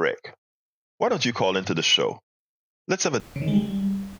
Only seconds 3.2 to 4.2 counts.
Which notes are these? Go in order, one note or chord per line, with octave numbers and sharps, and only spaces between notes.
C#3
D#3
G#3
G3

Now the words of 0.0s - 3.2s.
wreck, why don't you call into the show? Let's have a